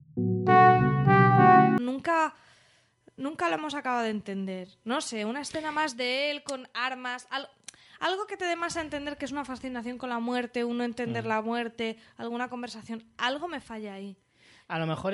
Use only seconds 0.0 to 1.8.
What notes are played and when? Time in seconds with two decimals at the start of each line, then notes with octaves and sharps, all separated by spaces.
0.17 A2 F#3 B3 F#4
0.48 B2 G3 D4 F#4 A4
0.77 C#2 C#3 G3 B3
1.07 B2 F#3 B3 D4 G4
1.37 D3 A3 C#4 E4 F#4